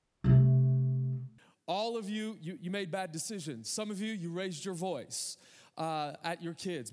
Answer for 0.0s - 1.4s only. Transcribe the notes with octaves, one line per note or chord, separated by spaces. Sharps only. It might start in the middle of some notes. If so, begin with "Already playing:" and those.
C3 A3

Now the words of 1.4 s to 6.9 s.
All of you, you, you made bad decisions. Some of you, you raised your voice. Uh, at your kids.